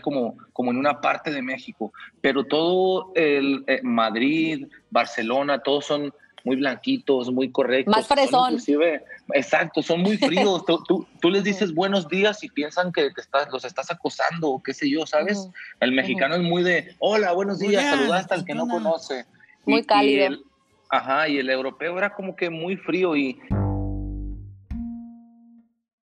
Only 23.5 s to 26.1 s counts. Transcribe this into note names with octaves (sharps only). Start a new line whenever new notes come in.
G1
A#3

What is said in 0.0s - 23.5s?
como, como en una parte de México. Pero todo el eh, Madrid, Barcelona, todos son muy blanquitos, muy correctos. Más Son fresón. inclusive- exacto, son muy fríos. tú, tú- tú les dices buenos días y piensan que te estás, los estás acosando o qué sé yo, ¿sabes? El mexicano es muy de, hola, buenos días, Hola, saluda hasta el que no conoce. Muy cálido. el- ajá, y el europeo era como que muy frío y,